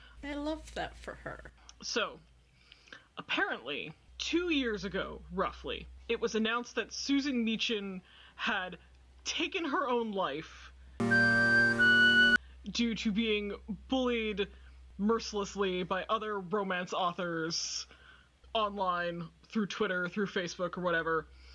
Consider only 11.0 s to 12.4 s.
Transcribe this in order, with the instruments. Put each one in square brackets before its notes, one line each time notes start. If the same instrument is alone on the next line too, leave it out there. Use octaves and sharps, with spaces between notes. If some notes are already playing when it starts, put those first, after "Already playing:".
Already playing: [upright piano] A#2 G3
[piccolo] G6
F#6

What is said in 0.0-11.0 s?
I love that for her. So, apparently, two years ago, roughly, it was announced that Susan Meachen had taken her own life